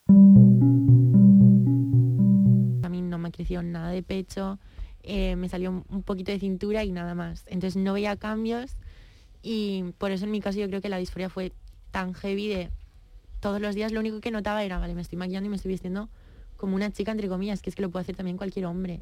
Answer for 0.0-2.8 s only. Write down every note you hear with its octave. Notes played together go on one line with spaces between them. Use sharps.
G3
B2
C#4
B2
G3
B2
C#4
B2
G3
B2